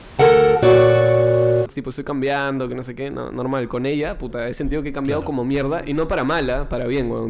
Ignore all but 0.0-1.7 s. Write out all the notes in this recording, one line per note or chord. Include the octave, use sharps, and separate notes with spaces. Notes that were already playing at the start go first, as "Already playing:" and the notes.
D2 G3 A4 A#4 F#5 A5
A#2 F#4 C#5 D5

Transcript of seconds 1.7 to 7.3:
tipo, estoy cambiando, que no sé qué. No, normal. Con ella, puta, he sentido que he cambiado Claro. como mierda. Y no para mala, para bien, weón.